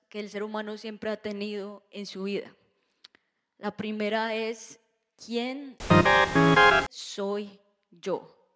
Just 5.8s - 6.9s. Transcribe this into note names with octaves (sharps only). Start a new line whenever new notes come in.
G2 D#3 F3 C5 D#5 A#5
G4 C5 D5 G#5 A#5
E3 C#4 G#4
G#4 C5 F5 G5 G#5 C6
G4 E5 F5 G#5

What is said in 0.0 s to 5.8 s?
que el ser humano siempre ha tenido en su vida. La primera es, ¿quién